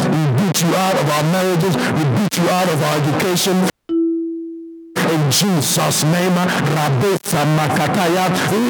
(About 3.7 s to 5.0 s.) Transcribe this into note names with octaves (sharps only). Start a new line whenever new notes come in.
E4